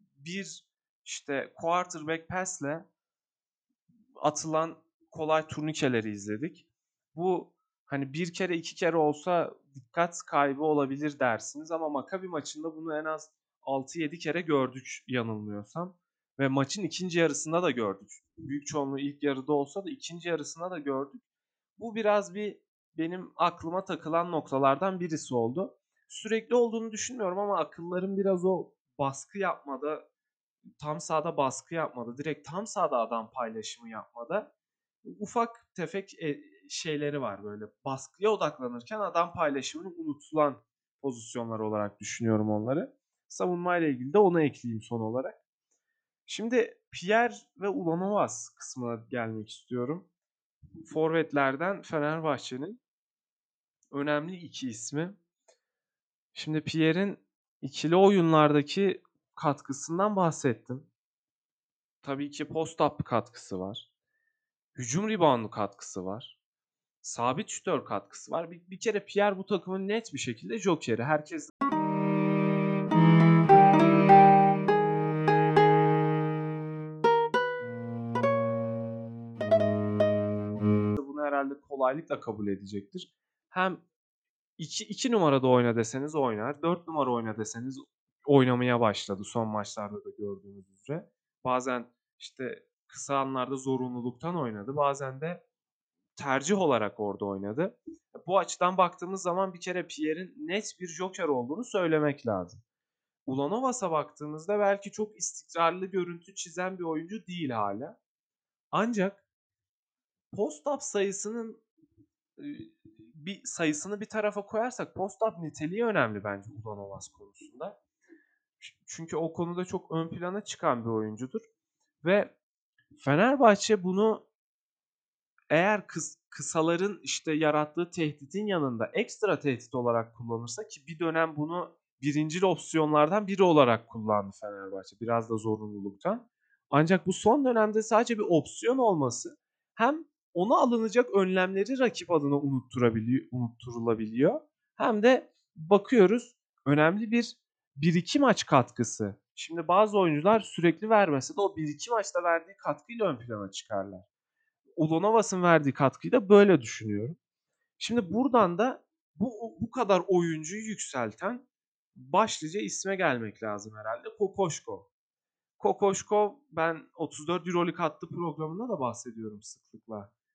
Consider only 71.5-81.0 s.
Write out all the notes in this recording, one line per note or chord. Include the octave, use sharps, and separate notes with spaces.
C#4
D#3 G3 D#4
E3 G#3 D#4
E4
D#3 G3 G4
D#4
E4
G4
D#3 G#4
G#4
G#4
A#4
B4
A#2
B4
C#5
G#2 D#5
E5
D#5
D#5
G#2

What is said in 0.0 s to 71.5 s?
bir işte quarterback pass'le atılan kolay turnikeleri izledik. Bu hani bir kere iki kere olsa dikkat kaybı olabilir dersiniz ama Makabi maçında bunu en az 6-7 kere gördük yanılmıyorsam. Ve maçın ikinci yarısında da gördük. Büyük çoğunluğu ilk yarıda olsa da ikinci yarısında da gördük. Bu biraz bir benim aklıma takılan noktalardan birisi oldu. Sürekli olduğunu düşünmüyorum ama akılların biraz o baskı yapmada, tam sahada baskı yapmada, direkt tam sahada adam paylaşımı yapmada ufak tefek e, şeyleri var böyle. Baskıya odaklanırken adam paylaşımını unutulan pozisyonlar olarak düşünüyorum onları. Savunmayla ilgili de onu ekleyeyim son olarak. Şimdi Pierre ve Ulanovas kısmına gelmek istiyorum. Forvetlerden Fenerbahçe'nin önemli iki ismi. Şimdi Pierre'in ikili oyunlardaki katkısından bahsettim. Tabii ki post-up katkısı var. Hücum reboundu katkısı var. Sabit şütör katkısı var. Bir, bir kere Pierre bu takımın net bir şekilde jokeri. Herkes